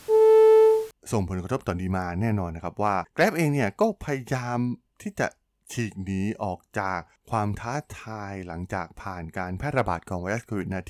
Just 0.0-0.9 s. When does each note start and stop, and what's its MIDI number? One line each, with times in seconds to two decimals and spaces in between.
0.10 0.83 69